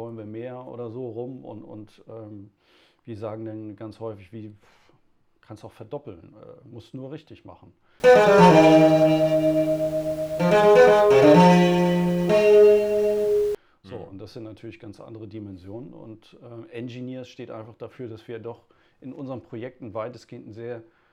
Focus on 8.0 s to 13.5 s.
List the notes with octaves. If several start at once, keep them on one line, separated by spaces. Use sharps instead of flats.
B3
G#3
G3
F3
D#3
F3
G#3
G#3
B3
G#3
C3
D3
F3
G#3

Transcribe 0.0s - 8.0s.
wollen wir mehr oder so rum und, und ähm, wir sagen dann ganz häufig, wie kannst auch verdoppeln, äh, musst nur richtig machen.